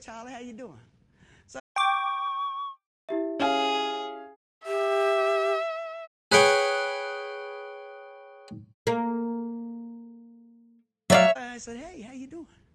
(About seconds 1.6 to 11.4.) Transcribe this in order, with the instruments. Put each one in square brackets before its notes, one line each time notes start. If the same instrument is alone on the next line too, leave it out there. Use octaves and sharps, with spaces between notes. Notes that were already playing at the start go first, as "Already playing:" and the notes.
[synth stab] G5 D6 [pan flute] C#6
[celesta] E4 G4 E5
[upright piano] C#4 F5 [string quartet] G#4
[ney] G4 [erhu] E5
[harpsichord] G#4 B4 C#5 F#5 G5 C#6
[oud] A#3
[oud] F#3 D5 F5 [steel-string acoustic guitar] C#5 E5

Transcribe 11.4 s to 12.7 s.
I said, hey, how you doing?